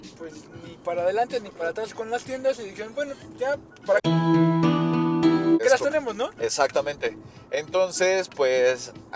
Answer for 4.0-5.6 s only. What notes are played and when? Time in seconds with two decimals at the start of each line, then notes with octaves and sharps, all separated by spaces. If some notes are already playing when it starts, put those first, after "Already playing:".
4.04 E3 E4
4.34 E3
4.63 B3 D4
4.93 B3
5.23 G3 E4